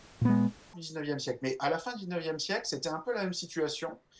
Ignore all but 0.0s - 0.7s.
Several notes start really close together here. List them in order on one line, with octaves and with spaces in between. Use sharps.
A#2 B3 G#3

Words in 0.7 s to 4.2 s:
du 19e siècle. Mais à la fin du 19e siècle, c'était un peu la même situation.